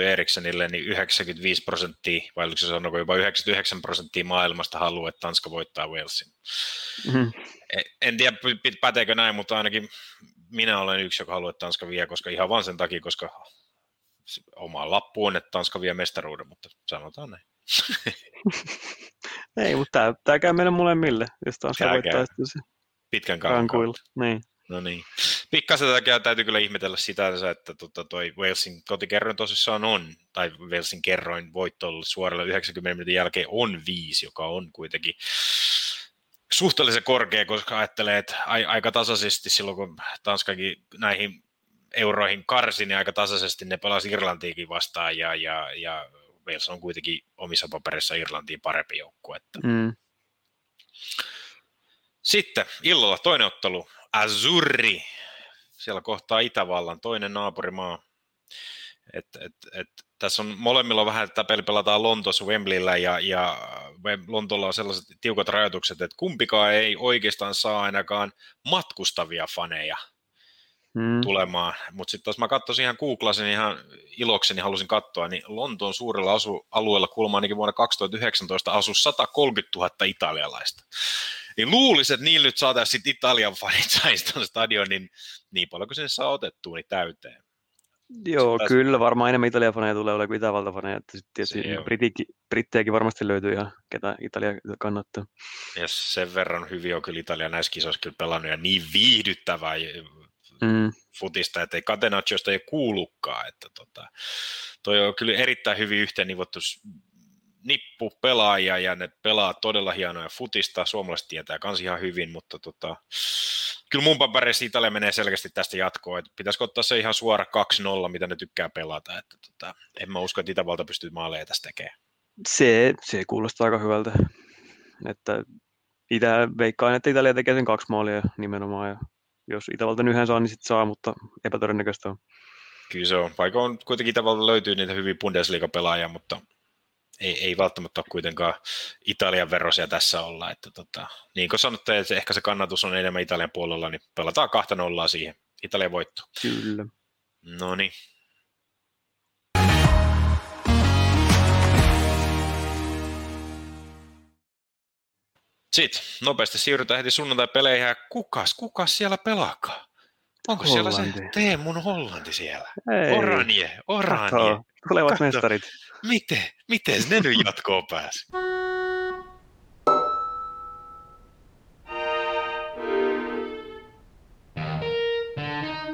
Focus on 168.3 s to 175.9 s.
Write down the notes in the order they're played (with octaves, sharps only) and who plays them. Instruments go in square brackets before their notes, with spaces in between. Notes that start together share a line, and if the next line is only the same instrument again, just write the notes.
[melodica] F#4
[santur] E6
[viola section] F4 A#4 D#5 G5 A#5
B3 D#4 F4 G4 A4 A#4
A4
[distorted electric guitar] D#2
A#4
D3
D#4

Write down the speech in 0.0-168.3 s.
Eriksenille, niin 95 prosenttia, vai oliko se sanoiko jopa 99 prosenttia maailmasta haluaa, että Tanska voittaa Walesin. Mm-hmm. En tiedä, päteekö näin, mutta ainakin minä olen yksi, joka haluaa, että Tanska vie, koska ihan vain sen takia, koska oma lappu on, että Tanska vie mestaruuden, mutta sanotaan näin. Ei, mutta tämä, käy meille molemmille, jos Tanska voittaa sitten Pitkän kauan. rankuilla. Niin. No niin. Pikkasen tätä täytyy kyllä ihmetellä sitä, että tota, toi Walesin kotikerroin tosissaan on, tai Walesin kerroin voitto suoralla 90 minuutin jälkeen on viisi, joka on kuitenkin suhteellisen korkea, koska ajattelee, että ai- aika tasaisesti silloin, kun Tanskakin näihin euroihin karsi, niin aika tasaisesti ne pelasi Irlantiikin vastaan, ja, ja, ja Wales on kuitenkin omissa paperissa Irlantiin parempi joukkue. Että Mm. sitten illalla toinen ottelu, Azurri. Siellä kohtaa Itävallan, toinen naapurimaa. Et, et, et, tässä on molemmilla vähän, että peli pelataan Lontoossa Wembleyllä ja, ja Lontoolla on sellaiset tiukat rajoitukset, että kumpikaan ei oikeastaan saa ainakaan matkustavia faneja Mm. tulemaan. Mutta sitten jos mä katsoisin ihan googlasin ihan ilokseni halusin katsoa, niin Lontoon suurella asu- alueella kuulemma ainakin vuonna 2019 asui 130 000 italialaista. Niin luulisin, että niillä nyt saataisiin sitten Italian fanit saisi stadionin niin paljon kuin sen saa otettua niin täyteen. Joo, Tässä- kyllä varmaan enemmän Italian faneja tulee olemaan kuin Itävalta faneja. Että sitten tietysti brittejäkin varmasti löytyy ihan, ketä Italia kannattaa. Ja sen verran hyvin on kyllä Italia näissä kisoissa kyllä pelannut ja niin viihdyttävää Mm. futista, että ei Catenaciosta ei kuulukaan, että tota, toi on kyllä erittäin hyvin yhteen nivottu s- nippu pelaajia ja ne pelaa todella hienoja futista, suomalaiset tietää kans ihan hyvin, mutta tota, kyllä mun paperissa Italia menee selkeästi tästä jatkoon, että pitäisikö ottaa se ihan suora 2-0, mitä ne tykkää pelata, että tota, en mä usko, että Itävalta pystyy maaleja tästä tekemään. Se, se kuulostaa aika hyvältä. Että Itä, veikkaan, että Italia tekee sen kaksi maalia nimenomaan. Ja jos Itävalta yhden saa, niin sitten saa, mutta epätodennäköistä on. Kyllä se on, vaikka on kuitenkin Itävalta löytyy niitä hyviä Bundesliga-pelaajia, mutta ei, ei välttämättä ole kuitenkaan Italian verosia tässä olla. Että tota, niin kuin sanottu, että ehkä se kannatus on enemmän Italian puolella, niin pelataan kahta nollaa siihen. Italian voitto. Kyllä. No niin. Sitten nopeasti siirrytään heti sunnuntai-peleihin. ja Kukas, kukas siellä pelaakaan? Onko siellä se Hollanti. Teemun Hollanti siellä? Ei. Oranje, oranje. Kato, Tulevat Kato. mestarit. Miten, miten ne nyt jatkoon pääsi?